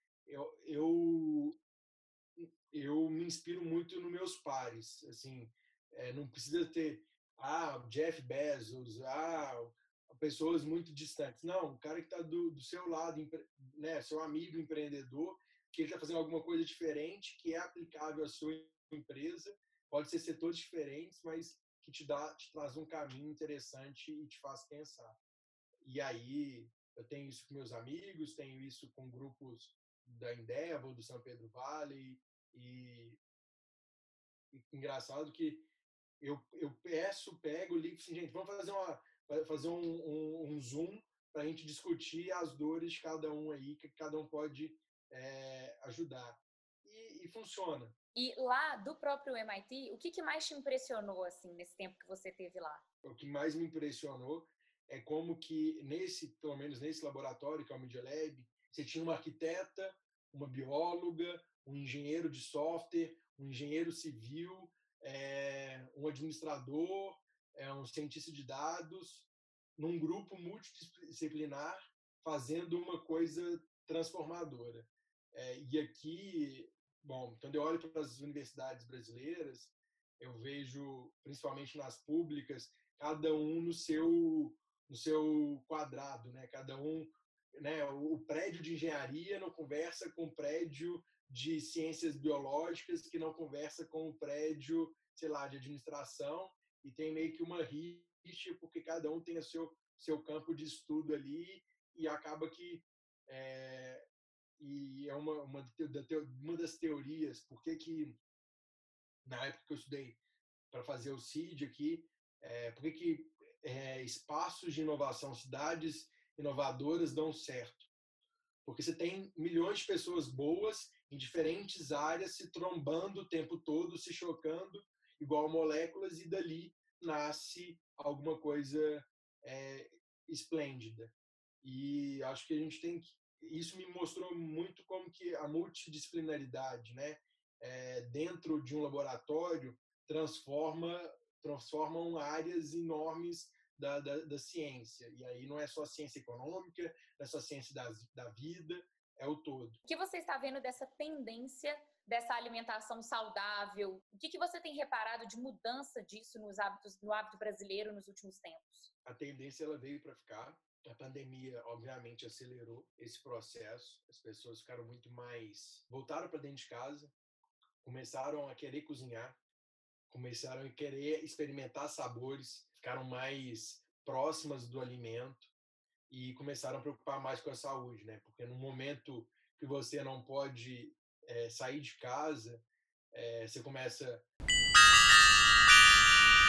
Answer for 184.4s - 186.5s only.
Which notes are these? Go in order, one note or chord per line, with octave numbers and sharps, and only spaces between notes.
B6 F#7
D#6 F6 G6 G#6 A#6 E7
D6 B6 F7 F#7
D#6 F6 A6 A#6
D6 F#6 A#6 D7 F7 G7